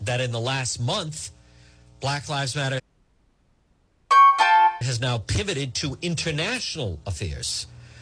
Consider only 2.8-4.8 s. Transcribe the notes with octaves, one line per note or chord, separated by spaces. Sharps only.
G5 C#6
F4 A4 G5 A5